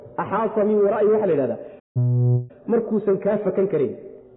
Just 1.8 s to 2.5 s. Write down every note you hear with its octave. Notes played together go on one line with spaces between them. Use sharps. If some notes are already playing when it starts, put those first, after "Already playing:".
B2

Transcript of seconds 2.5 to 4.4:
markuusan kaa fakan karin